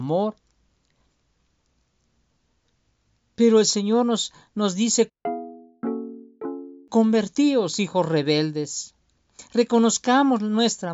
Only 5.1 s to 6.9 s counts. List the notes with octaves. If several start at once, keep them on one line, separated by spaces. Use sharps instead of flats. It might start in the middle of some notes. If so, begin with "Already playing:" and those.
B3 E4 G#4 F5
A#3 C#4 F#4 A4
C#4 F4 A4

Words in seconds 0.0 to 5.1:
amor, pero el Señor nos, nos dice,